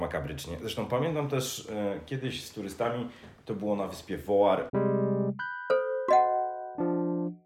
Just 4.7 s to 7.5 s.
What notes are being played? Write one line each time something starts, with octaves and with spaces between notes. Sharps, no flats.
C3 G3 G#3
B5 F#6 G6
A4 C5
F#4 D#5 F#5
F3 D4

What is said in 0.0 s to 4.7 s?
makabrycznie. Zresztą pamiętam też e, kiedyś z turystami, to było na wyspie Wołar.